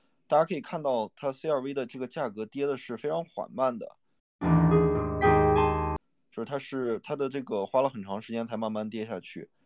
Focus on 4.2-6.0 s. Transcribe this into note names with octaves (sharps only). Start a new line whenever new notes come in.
A1 D#2 D4
G#4
G#2
D#2 G#2 G#4 G5 B6
G#5 A5 C6